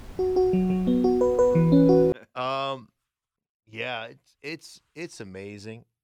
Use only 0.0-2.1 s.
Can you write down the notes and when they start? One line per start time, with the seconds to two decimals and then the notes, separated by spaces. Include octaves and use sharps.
0.19 F#4
0.36 F#4
0.53 F#3
0.70 F#3
0.87 B3
1.04 F#4
1.21 B4
1.39 B4
1.55 E3
1.72 C#4
1.89 F#4